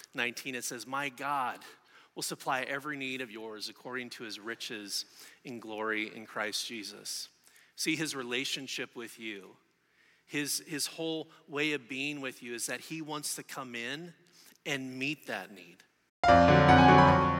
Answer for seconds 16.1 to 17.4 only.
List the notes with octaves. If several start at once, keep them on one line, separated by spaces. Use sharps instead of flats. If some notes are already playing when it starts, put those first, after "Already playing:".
F5
F2 D5
D3 F#3
F2 F#5
G#5
D3 F#3 C#6
B5
F2 C#6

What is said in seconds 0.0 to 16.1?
19, it says, My God will supply every need of yours according to his riches in glory in Christ Jesus. See, his relationship with you, his, his whole way of being with you is that he wants to come in and meet that need,